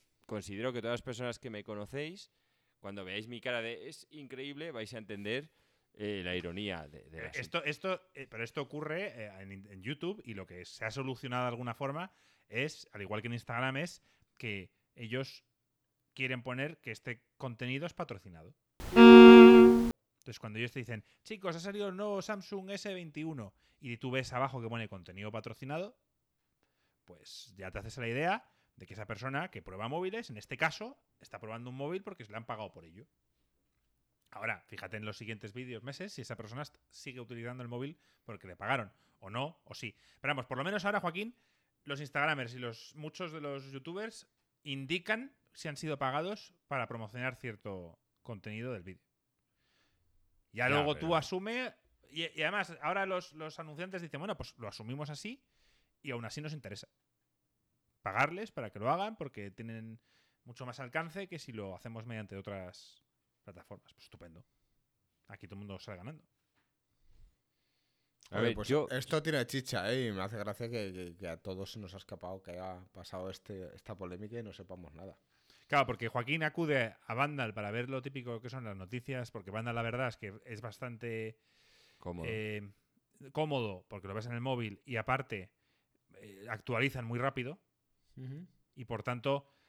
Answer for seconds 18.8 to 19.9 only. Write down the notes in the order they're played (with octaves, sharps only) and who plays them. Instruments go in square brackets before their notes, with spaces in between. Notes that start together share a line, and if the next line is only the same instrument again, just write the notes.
[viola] A#3 [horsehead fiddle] F#4